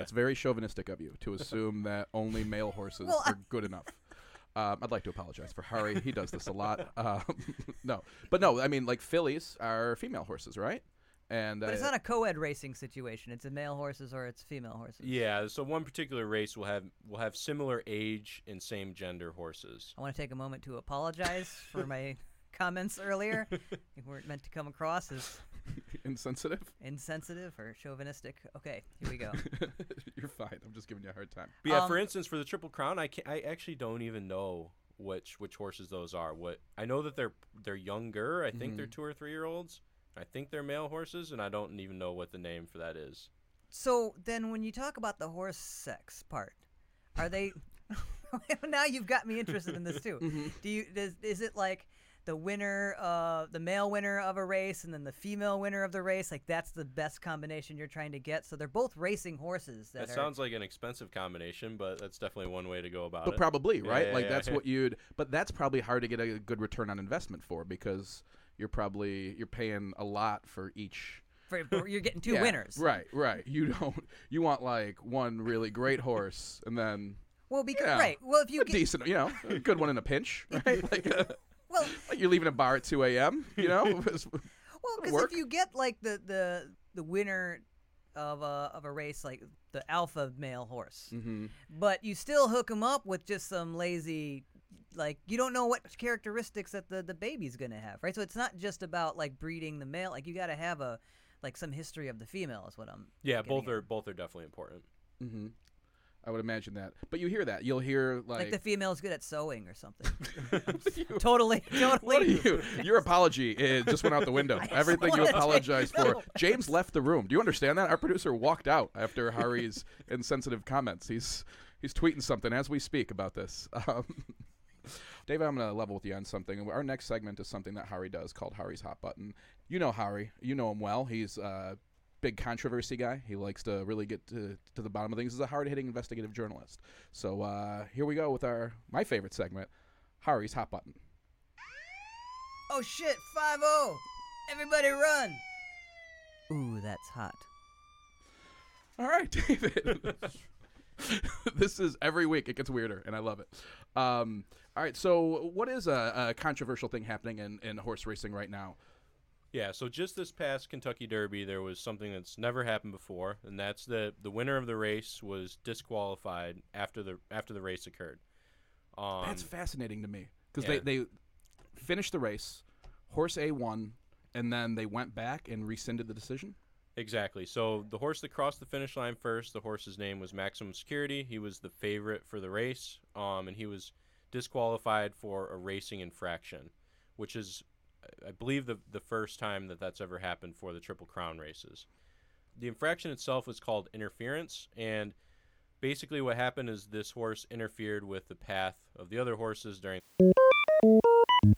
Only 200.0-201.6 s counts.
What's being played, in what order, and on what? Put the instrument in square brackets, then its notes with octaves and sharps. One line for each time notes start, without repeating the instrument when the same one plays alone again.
[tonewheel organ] F#3
C5
D6
D#5
A3
A#4
B5
G#2